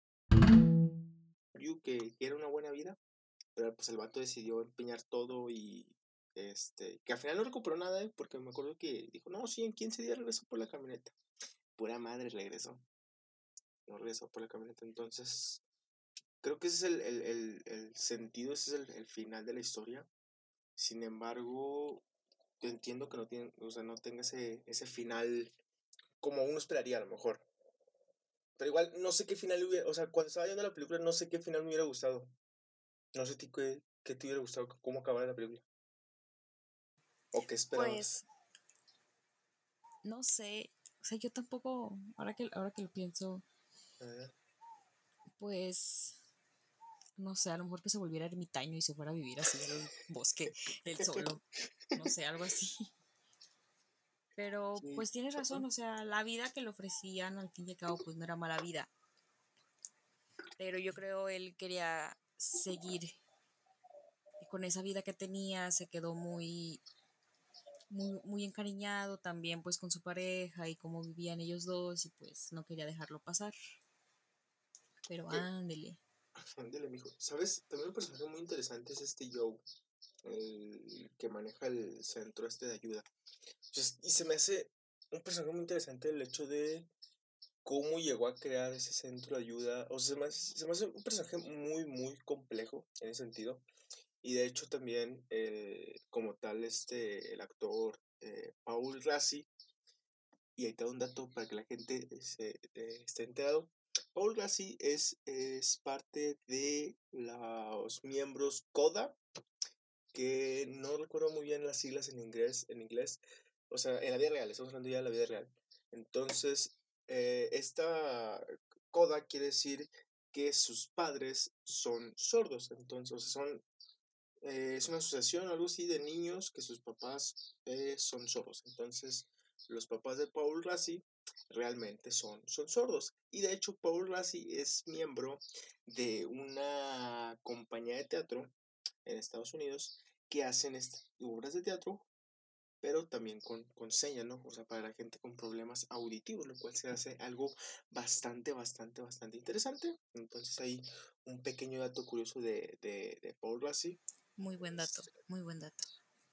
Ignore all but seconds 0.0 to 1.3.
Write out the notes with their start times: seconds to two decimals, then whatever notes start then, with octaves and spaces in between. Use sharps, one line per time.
0.31 A2
0.37 C3
0.42 G#3
0.47 A3
0.52 E3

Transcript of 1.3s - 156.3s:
Yu que quiere una buena vida, pero pues el vato decidió empeñar todo y, este, que al final no recuperó nada, ¿eh? porque me acuerdo que dijo, no, sí, en 15 días regresó por la camioneta. Pura madre regresó. No regresó por la camioneta, entonces creo que ese es el, el, el, el sentido, ese es el, final de la historia. Sin embargo, entiendo que no tiene, o sea, no tenga ese, ese final como uno esperaría a lo mejor. Pero igual, no sé qué final hubiera, o sea, cuando estaba viendo la película, no sé qué final me hubiera gustado. No sé qué, qué te hubiera gustado, cómo acabara la película. O qué esperabas. Pues, no sé, o sea, yo tampoco, ahora que, ahora que lo pienso, pues, no sé, a lo mejor que se volviera ermitaño y se fuera a vivir así en el bosque, él solo, no sé, algo así. Pero pues tienes razón, o sea, la vida que le ofrecían al fin y al cabo pues no era mala vida. Pero yo creo él quería seguir con esa vida que tenía, se quedó muy muy, muy encariñado también pues con su pareja y cómo vivían ellos dos y pues no quería dejarlo pasar. Pero ándele. Ándele, mijo. ¿Sabes? También un personaje muy interesante es este Joe, el que maneja el centro este de ayuda. y se me hace un personaje muy interesante el hecho de cómo llegó a crear ese centro de ayuda. O sea, se me hace, se me hace un personaje muy, muy complejo en ese sentido. Y de hecho también, eh, como tal, este, el actor eh, Paul Rassi, y ahí te un dato para que la gente se, eh, esté enterado, Paul Rassi es, es parte de los miembros CODA, que no recuerdo muy bien las siglas en inglés, en inglés, o sea, en la vida real, estamos hablando ya de la vida real. Entonces, esta CODA quiere decir que sus padres son sordos, entonces son eh, es una asociación, algo así, de niños que sus papás eh, son sordos. Entonces, los papás de Paul Rassi realmente son, son sordos. Y de hecho, Paul Rassi es miembro de una compañía de teatro en Estados Unidos que hacen obras de teatro, pero también con, con señas, ¿no? O sea, para la gente con problemas auditivos, lo cual se hace algo bastante, bastante, bastante interesante. Entonces, hay un pequeño dato curioso de, de, de Paul Rassi muy buen dato, muy buen dato.